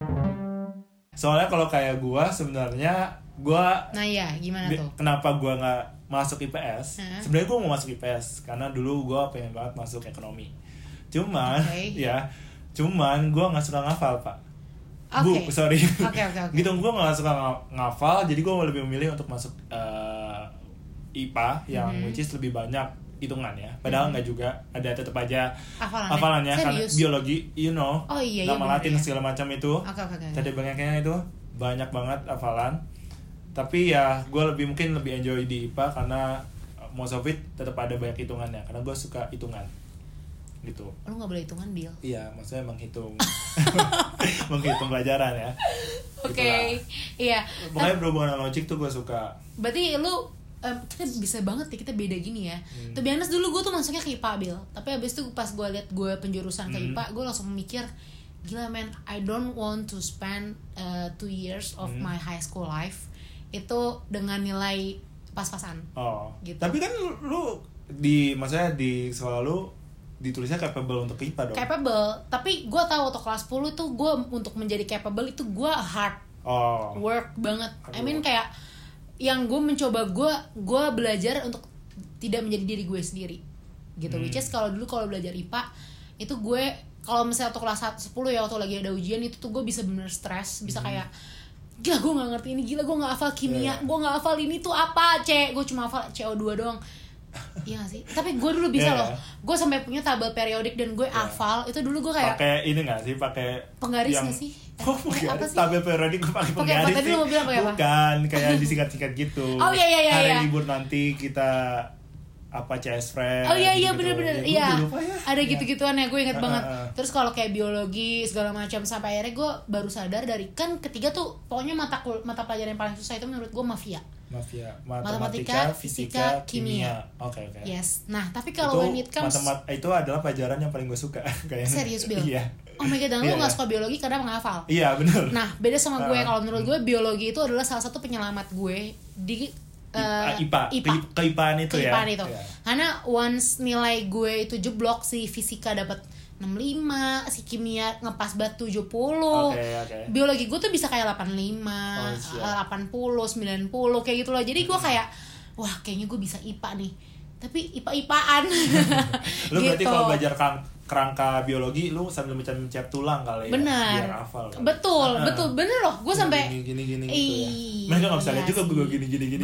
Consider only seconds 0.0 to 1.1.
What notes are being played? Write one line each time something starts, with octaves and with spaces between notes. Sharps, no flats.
D#3
F2
C#3
G3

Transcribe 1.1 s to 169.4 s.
soalnya kalau kayak gua sebenarnya gua Nah iya, gimana tuh? Kenapa gua nggak masuk IPS? Hah? Sebenarnya gua mau masuk IPS karena dulu gua pengen banget masuk ekonomi. Cuman, Oke. ya, cuman gua nggak suka ngafal pak. Oke. Bu, sorry. Oke, oke, oke. gitu gua nggak suka nga- ngafal, jadi gua lebih memilih untuk masuk eh, IPA yang Mhm. which is lebih banyak hitungan ya. Padahal nggak juga ada tetap aja Hafalannya? hafalannya karena biologi, you know, Oh iya, iya, nama Latin iya. segala macam itu. Oke oke oke. Tadi banyaknya itu banyak banget hafalan. Tapi ya gue lebih mungkin lebih enjoy di IPA karena uh, most of it tetap ada banyak hitungannya karena gue suka hitungan gitu. Lu nggak boleh hitungan, Bill. Iya, maksudnya menghitung menghitung pelajaran ya. Oke. Gitulah. Iya. Pokoknya berhubungan dengan logik tuh gue suka. Berarti lu em, kita bisa banget ya kita beda gini ya. Hmm. Tuh biasa dulu gue tuh masuknya ke IPA Bil. Tapi abis itu pas gue liat gue penjurusan ke Hmm. IPA, gue langsung mikir gila man, I don't want to spend uh, two years of Hmm. my high school life itu dengan nilai pas-pasan. Oh. Gitu. Tapi kan lu, lu di maksudnya di sekolah lu ditulisnya capable untuk IPA dong. Capable, tapi gue tahu waktu kelas 10 itu gue untuk menjadi capable itu gue hard oh. work banget. I mean Aduh. kayak yang gue mencoba gue gue belajar untuk tidak menjadi diri gue sendiri gitu. Hmm. Which is kalau dulu kalau belajar IPA itu gue kalau misalnya waktu kelas 1, 10 ya waktu lagi ada ujian itu tuh gue bisa bener stres, bisa kayak gila gue nggak ngerti ini gila gue nggak hafal kimia Hmm. Yeah. gue nggak hafal ini tuh apa c gue cuma hafal CO2 doang Iya gak sih tapi gue dulu bisa Yeah. loh gue sampai punya tabel periodik dan gue hafal itu dulu gue kayak pakai ini nggak sih pakai Penggaris yang- nggak sih? oh Eh, apa sih? tabel periodik gue pakai penggaris Tadi sih lu mau bilang pakai apa? bukan kayak disingkat-singkat gitu Oh, iya, iya, iya, hari iya. libur nanti kita apa CS friend Oh iya iya gitu. bener-bener Ya, iya. lupa ya. ada Iya. gitu-gituan ya gue inget Ah, banget. Terus kalau kayak biologi segala macam sampai akhirnya gue baru sadar dari kan ketiga tuh pokoknya mata kul- mata pelajaran yang paling susah itu menurut gue mafia. Mafia. Matematika, matematika, fisika, fisika, kimia. kimia. Oke oke. Yes. Nah tapi kalau when it comes matemat- itu adalah pelajaran yang paling gue suka kayaknya. Serius Bill iya. Oh my god dan lu Iya, nggak iya. suka biologi karena menghafal? Iya bener. Nah beda sama gue. Kalau menurut gue biologi itu adalah salah satu penyelamat gue di I- eh, IPA, IPA. Ke- keipaan itu ya keipaan itu. Iya. Karena once nilai gue itu jeblok si fisika dapat 65, si kimia ngepas banget 70. Oke, oke. Biologi gue tuh bisa kayak 85, Oh, siap. eh, 80, 90 kayak gitu loh. Jadi gue kayak wah kayaknya gue bisa IPA nih. Tapi IPA-IPaan. lu berarti Gitu. kalau belajar kang- kerangka biologi lu sambil mencet-mencet tulang kali ya Benar. biar hafal kali. Betul, Ah. betul. Bener loh. Gue sampai gini gini gini gitu ya. Mereka nggak bisa lihat iya juga gue gini gini gini.